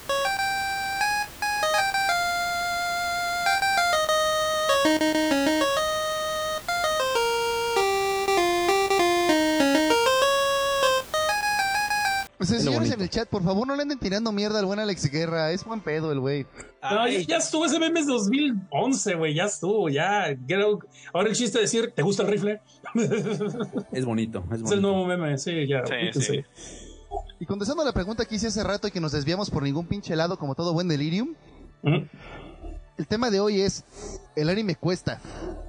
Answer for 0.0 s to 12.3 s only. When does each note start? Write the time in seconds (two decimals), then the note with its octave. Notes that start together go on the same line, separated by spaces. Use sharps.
0.09 C#5
0.25 G5
0.40 G5
1.01 G#5
1.42 G#5
1.63 D#5
1.73 G#5
1.78 G5
1.94 G5
2.09 F5
3.46 G5
3.62 G5
3.77 F5
3.93 D#5
4.09 D#5
4.69 C#5
4.85 D#4
5.00 D#4
5.15 D#4
5.31 C#4
5.46 D#4
5.61 C#5
5.77 D#5
6.68 F5
6.84 D#5
7.00 C5
7.15 A#4
7.76 G4
8.28 G4
8.37 F4
8.69 G4
8.90 G4
8.99 F4
9.29 D#4
9.60 C#4
9.75 D#4
9.90 A#4
10.06 C5
10.22 C#5
10.83 C5
11.14 D#5
11.29 G#5
11.44 G#5
11.59 G5
11.75 G#5
11.90 G#5
12.05 G5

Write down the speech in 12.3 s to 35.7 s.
Pues señores bonito. en el chat, por favor, no le anden tirando mierda al buen Alex Guerra. Es buen pedo el güey. No, ya, ya estuvo ese meme es 2011, güey, ya estuvo, ya. Ahora el chiste es decir, ¿te gusta el rifle? es bonito, es Es el bonito. nuevo meme, sí, ya. Sí, ubíquense. Y contestando a la pregunta que hice hace rato y que nos desviamos por ningún pinche lado como todo buen delirium, el tema de hoy es el anime cuesta.